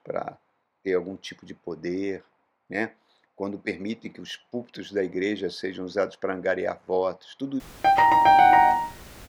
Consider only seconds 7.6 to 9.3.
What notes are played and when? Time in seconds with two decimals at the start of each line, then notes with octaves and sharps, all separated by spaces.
7.84 G5
7.98 A#5
8.12 A#5
8.25 G5
8.39 F#5
8.53 A#5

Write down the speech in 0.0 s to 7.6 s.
para ter algum tipo de poder, né? Quando permitem que os púlpitos da igreja sejam usados para angariar votos. Tudo